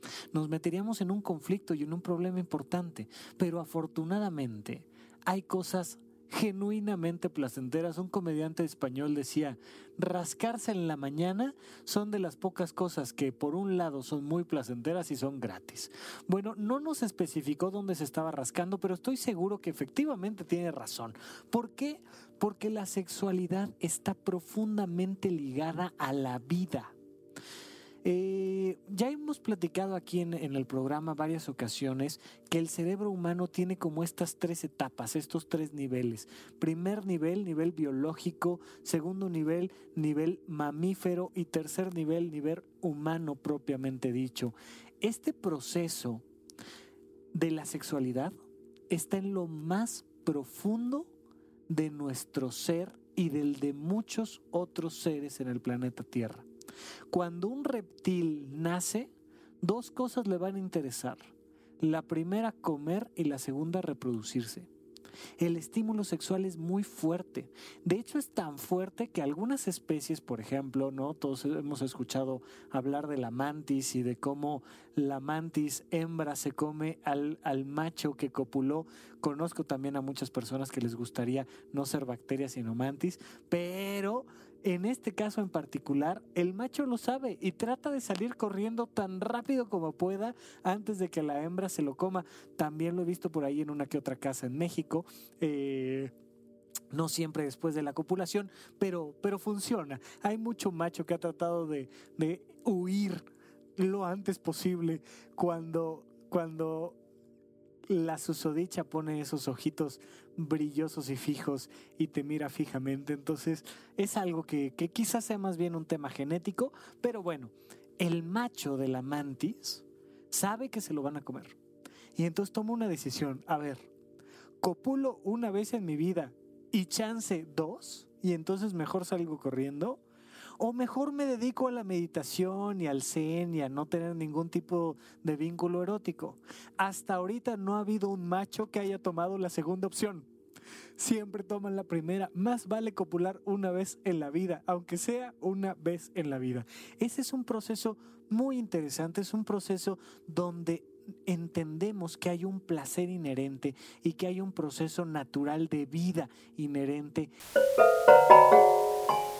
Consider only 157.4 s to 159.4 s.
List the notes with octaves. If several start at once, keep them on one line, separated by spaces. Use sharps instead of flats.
C5 C#5
A4 B4 E5 F5
B4 C5 D5 F#5 A#5 C6
F#4 C#5 D#5 G5 A#5 B5
G#4 C#5 F#5
G#5 A5 C6